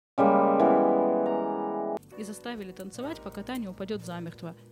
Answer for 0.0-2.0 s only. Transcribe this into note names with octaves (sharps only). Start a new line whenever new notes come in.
C#3 G3 G#3 A#3
E3 B3
A#5